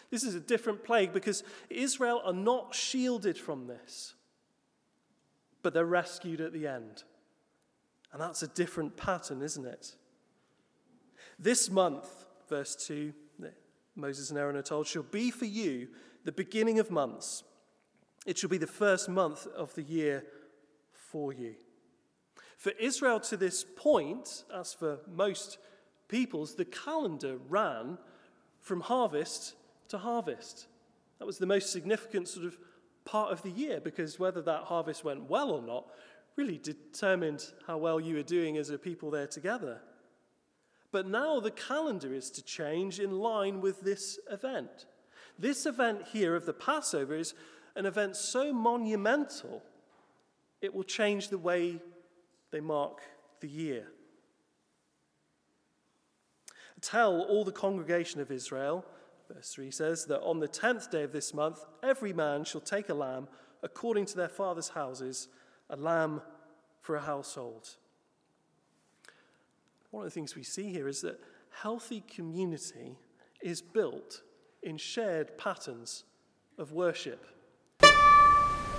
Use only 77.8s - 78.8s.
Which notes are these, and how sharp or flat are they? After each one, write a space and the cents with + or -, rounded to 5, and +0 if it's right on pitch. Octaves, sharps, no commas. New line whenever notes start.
D5 -15